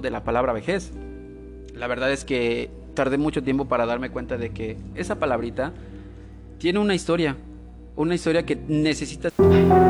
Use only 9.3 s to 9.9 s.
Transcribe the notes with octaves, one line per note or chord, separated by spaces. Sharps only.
F2 C3 F3 G4
F#4